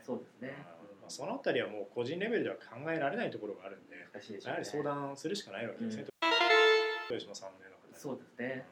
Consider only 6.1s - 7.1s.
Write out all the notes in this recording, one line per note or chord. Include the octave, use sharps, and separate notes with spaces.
E4
A#4
F4
A4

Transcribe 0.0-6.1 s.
そうですね。まあ、そのあたりはもう個人レベルでは考えられないところがあるんで、難しいでしょうね。やはり相談するしかないわけですね、うん。